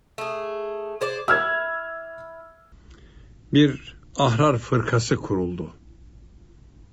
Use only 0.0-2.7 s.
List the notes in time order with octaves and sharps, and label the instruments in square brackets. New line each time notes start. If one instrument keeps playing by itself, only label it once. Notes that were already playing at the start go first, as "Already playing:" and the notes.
[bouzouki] A3 G#4
G#4 C5 D5
[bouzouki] E4 [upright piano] E6 F6 G#6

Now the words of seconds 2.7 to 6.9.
bir ahrar fırkası kuruldu.